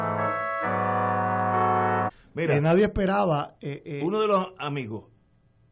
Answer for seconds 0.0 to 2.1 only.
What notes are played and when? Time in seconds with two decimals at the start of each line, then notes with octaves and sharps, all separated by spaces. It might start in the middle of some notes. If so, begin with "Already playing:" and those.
Already playing: G#2 E3 A3
0.18 C#5 E5
0.62 G#2 F#3 B3 B4 D5
1.52 F#4 A4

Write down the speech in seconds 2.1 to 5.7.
mira, que nadie esperaba... Eh, eh, uno de los amigos,